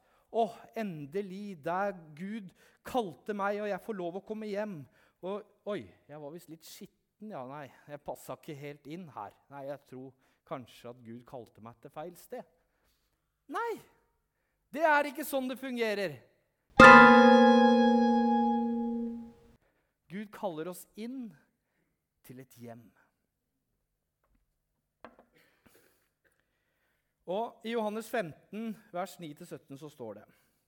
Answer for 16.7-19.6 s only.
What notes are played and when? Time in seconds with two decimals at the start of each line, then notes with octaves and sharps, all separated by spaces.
16.80 A#3 B3 C5 G#5 D#6 F6 A6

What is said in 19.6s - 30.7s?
Gud kaller oss inn til et hjem. Og I Johannes 15, vers 9-17 så står det